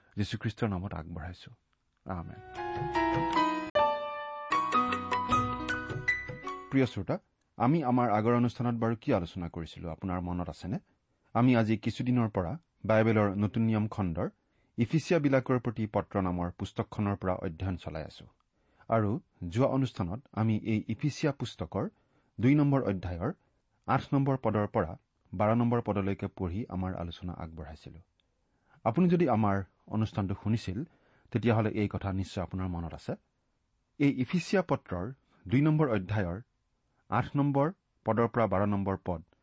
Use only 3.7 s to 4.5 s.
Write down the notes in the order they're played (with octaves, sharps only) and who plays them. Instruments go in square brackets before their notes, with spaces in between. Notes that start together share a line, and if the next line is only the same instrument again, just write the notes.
[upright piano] D5 A5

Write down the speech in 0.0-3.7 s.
যীশুখ্ৰীষ্টৰ নামত আগবঢ়াইছো।